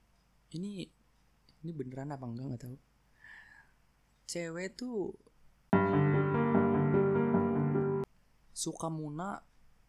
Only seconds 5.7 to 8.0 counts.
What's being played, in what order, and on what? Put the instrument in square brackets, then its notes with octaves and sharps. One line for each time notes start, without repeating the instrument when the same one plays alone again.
[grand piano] G2
D3
G3
A#3
G2
D3
G3
A#3
G2
D3
G3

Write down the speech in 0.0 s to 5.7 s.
ini ini beneran apa enggak nggak tahu cewek tuh